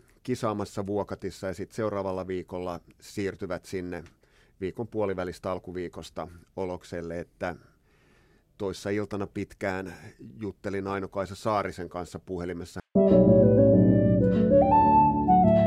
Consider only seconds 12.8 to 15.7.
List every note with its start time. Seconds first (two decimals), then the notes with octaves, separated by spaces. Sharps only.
12.95 G3 E5
13.07 D5
13.11 B1 C#5
13.26 A2 C#5
13.42 A2 B4
13.57 C#4 C#5
13.73 B1 D5
13.88 C#4
14.04 B1
14.19 F#3 B4
14.35 A3
14.50 D2 C#5
14.61 G5
14.66 D2
14.71 A5
14.82 D2
14.97 D3
15.12 D3
15.27 F#3 F#5
15.43 A2 E5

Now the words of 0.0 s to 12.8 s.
kisaamassa Vuokatissa ja sitten seuraavalla viikolla siirtyvät sinne viikon puolivälistä alkuviikosta Olokselle, että toissa iltana pitkään juttelin Aino-Kaisa Saarisen kanssa puhelimessa.